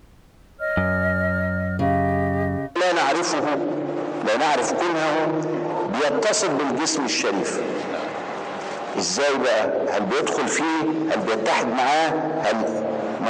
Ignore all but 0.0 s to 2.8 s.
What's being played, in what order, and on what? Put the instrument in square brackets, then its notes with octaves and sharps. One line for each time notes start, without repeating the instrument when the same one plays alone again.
[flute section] C#5 D#5 F6
[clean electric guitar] F#2
[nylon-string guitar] C#3 [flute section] G4 D#5